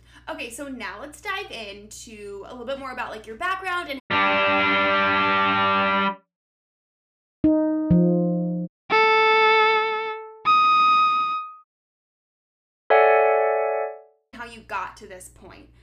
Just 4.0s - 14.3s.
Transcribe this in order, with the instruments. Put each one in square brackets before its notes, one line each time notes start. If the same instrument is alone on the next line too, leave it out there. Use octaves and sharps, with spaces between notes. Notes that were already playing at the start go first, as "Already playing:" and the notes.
[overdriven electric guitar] G3 D4
[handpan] D#4
F3
[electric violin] A4
D#6
[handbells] A4 C#5 D5 E5 F#5 G#5